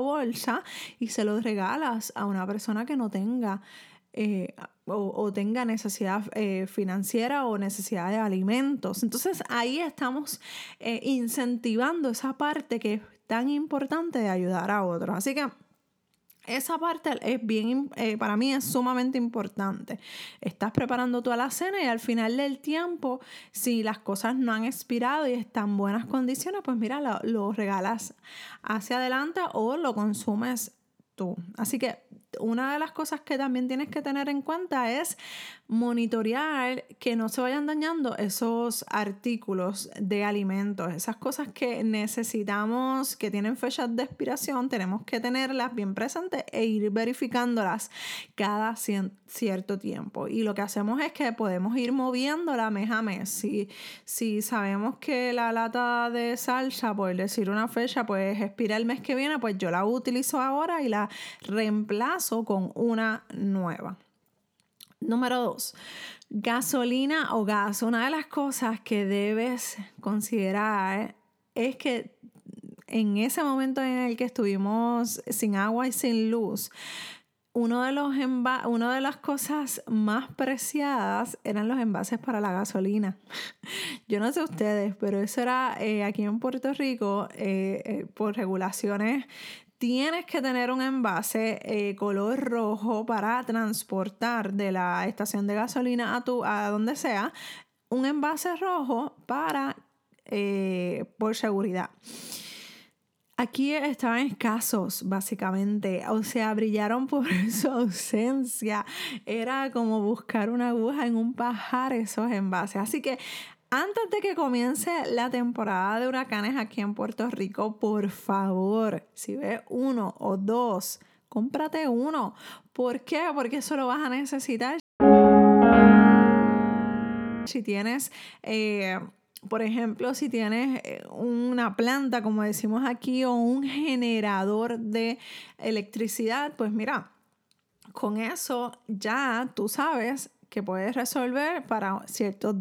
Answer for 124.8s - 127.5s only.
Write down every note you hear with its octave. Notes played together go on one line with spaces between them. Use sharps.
G#3 C#4 G#4 C#5 F#5
G#3
A#3
G#3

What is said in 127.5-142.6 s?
si tienes... Eh, por ejemplo, si tienes eh, una planta, como decimos aquí, o un generador de electricidad, pues mira, con eso ya tú sabes que puedes resolver para ciertos